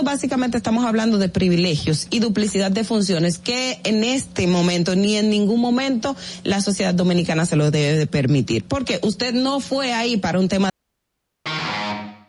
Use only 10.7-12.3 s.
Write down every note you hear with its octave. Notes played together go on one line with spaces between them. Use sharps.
D#3
E2
G#2